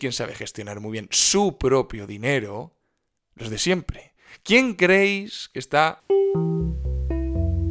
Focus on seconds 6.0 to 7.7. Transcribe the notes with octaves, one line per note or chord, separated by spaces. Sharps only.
G4
E3
C2
C2
E4
F2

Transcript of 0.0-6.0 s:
quién sabe gestionar muy bien su propio dinero? Los de siempre. ¿Quién creéis que está